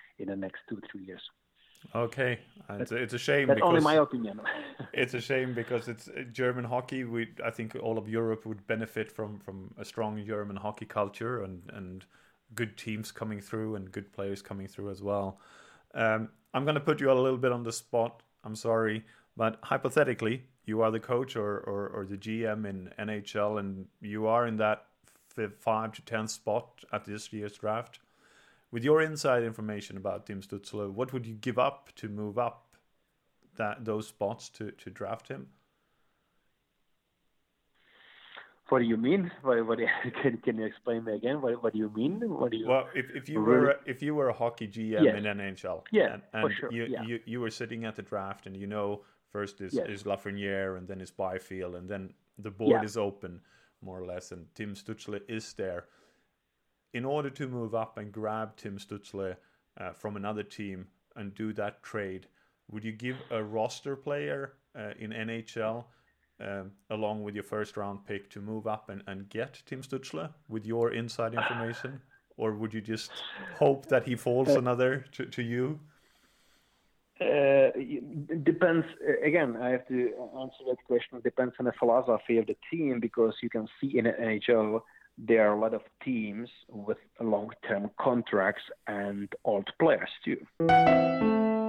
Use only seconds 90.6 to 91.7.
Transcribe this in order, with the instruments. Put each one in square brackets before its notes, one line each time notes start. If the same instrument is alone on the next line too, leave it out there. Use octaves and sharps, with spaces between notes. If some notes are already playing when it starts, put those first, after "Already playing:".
Already playing: [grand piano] E3
F#5
C4 E5
A3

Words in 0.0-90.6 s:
in the next two three years. Okay, it's, it's a shame. That's because only my opinion. it's a shame because it's uh, German hockey. We I think all of Europe would benefit from from a strong German hockey culture and and good teams coming through and good players coming through as well. Um, I'm going to put you a little bit on the spot. I'm sorry, but hypothetically, you are the coach or, or, or the GM in NHL, and you are in that five to ten spot at this year's draft. With your inside information about Tim Stutzler, what would you give up to move up that those spots to, to draft him? What do you mean? What, what can can you explain me again? What what do you mean? What do you? Well, if, if you Really? were a, if you were a hockey GM Yes. in NHL, Yeah, and, for and sure, you, yeah. you you were sitting at the draft, and you know first is Yes. is Lafreniere, and then is Byfield, and then the board Yeah. is open more or less, and Tim Stützle is there. In order to move up and grab Tim Stützle uh, from another team and do that trade, would you give a roster player uh, in NHL um, along with your first round pick to move up and, and get Tim Stützle with your inside information? Or would you just hope that he falls another to, to you? Uh, depends. uh, Again, I have to answer that question. Depends on the philosophy of the team because you can see in the NHL there are a lot of teams with long-term contracts and old players too.